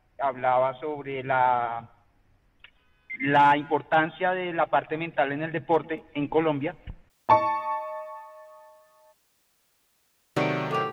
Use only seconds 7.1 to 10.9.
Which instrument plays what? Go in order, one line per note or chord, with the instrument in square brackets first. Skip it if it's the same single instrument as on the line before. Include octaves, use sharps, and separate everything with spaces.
[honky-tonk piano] D#5 A5 C#6
[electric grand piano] C3 D#3 [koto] F#3 A3 B3 [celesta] D5 C#7 D7
[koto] A2 G4 [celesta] A4 D6 F7